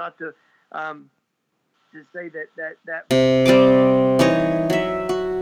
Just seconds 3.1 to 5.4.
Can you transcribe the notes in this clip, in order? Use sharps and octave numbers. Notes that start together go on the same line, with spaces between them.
C3
G3 C4 D#5 D6
E3 D#4 C#5 D#5
F#3 E5
F#4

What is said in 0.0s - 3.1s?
not to um, to say that that that